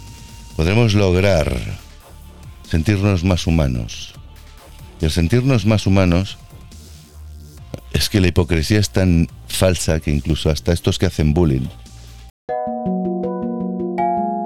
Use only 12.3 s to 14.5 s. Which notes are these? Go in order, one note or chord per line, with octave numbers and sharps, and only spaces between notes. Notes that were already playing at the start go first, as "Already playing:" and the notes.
B4 D#5 F#5
A#3
F#3
F4
B4
A#3
F#3
F4
F4 F5 G#5
G#3